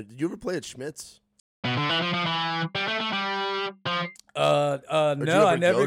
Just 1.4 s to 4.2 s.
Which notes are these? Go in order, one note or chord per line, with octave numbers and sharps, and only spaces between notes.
B2
D3
E3
F3
F3
E3
G3
A3
A3
G3
F3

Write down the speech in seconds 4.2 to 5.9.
Uh, uh, no, I never.